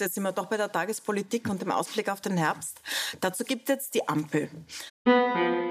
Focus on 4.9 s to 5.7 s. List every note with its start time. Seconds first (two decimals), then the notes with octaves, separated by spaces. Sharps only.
5.06 B3
5.35 F3